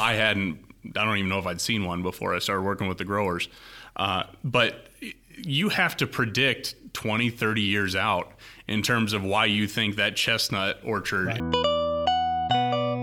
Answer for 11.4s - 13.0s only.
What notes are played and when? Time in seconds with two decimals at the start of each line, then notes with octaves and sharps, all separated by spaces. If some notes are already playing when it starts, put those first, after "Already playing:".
Already playing: E2 E3 B3
11.54 B4
11.64 D5
12.07 F#5
12.50 B2 B3 F#5
12.72 D5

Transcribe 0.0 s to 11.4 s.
I hadn't. I don't even know if I'd seen one before I started working with the growers. Uh, but you have to predict 20, 30 years out in terms of why you think that chestnut orchard Right.